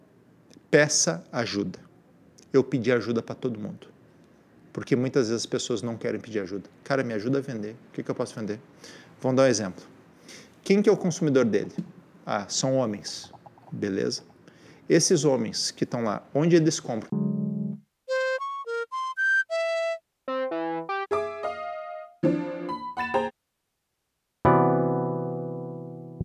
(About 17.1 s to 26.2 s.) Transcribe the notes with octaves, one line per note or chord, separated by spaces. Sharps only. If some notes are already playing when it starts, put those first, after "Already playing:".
D3 F#3 G#3
C5
C#6
A#4
C6
G6
E5
C4
E3
G4
G#4 E5 D6
D#5 F5
E3 F3 C4 D4
B5
F#5 B5 A6 E7
G#4 C5 G5 A#5
C3 E3 B3 F#4 C5 D5